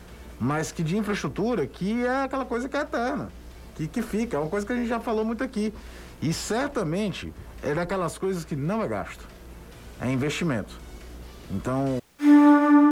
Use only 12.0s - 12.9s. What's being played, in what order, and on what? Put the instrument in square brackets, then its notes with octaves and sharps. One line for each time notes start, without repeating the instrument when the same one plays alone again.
[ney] D4